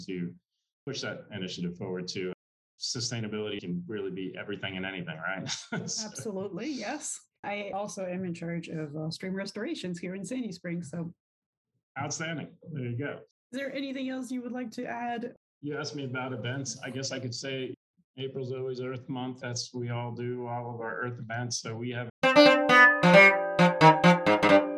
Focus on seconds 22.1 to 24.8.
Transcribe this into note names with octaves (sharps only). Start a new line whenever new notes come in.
C4
D4
C4
B3
F3
G3
F3
D#3
F3
G#2
G#2
G2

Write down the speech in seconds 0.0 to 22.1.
to push that initiative forward too. Sustainability can really be everything and anything, right? so. Absolutely, yes. I also am in charge of uh, stream restorations here in Sandy Springs, so Outstanding. There you go. Is there anything else you would like to add? You asked me about events. I guess I could say April's always Earth Month. That's we all do all of our Earth events. So we have